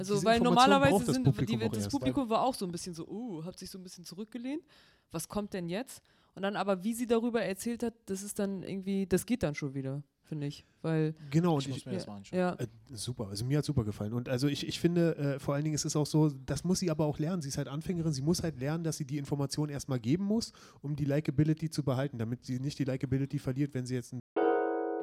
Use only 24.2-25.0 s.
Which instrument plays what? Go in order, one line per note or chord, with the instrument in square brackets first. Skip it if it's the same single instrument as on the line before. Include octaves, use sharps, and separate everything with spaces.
[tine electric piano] E4 G#4 A#4 C5 C#5 F#5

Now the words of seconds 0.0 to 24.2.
Also, weil normalerweise das sind Publikum die, das erst, Publikum war auch so ein bisschen so, uh, hat sich so ein bisschen zurückgelehnt. Was kommt denn jetzt? Und dann aber, wie sie darüber erzählt hat, das ist dann irgendwie, das geht dann schon wieder, finde ich. Weil, Weil, genau, und Ich muss ich, mir das mal anschauen. ja, Äh, super, also mir hat super gefallen. Und also ich, ich finde, äh, vor allen Dingen ist es auch so, das muss sie aber auch lernen. Sie ist halt Anfängerin, sie muss halt lernen, dass sie die Information erstmal geben muss, um die Likeability zu behalten, damit sie nicht die Likeability verliert, wenn sie jetzt einen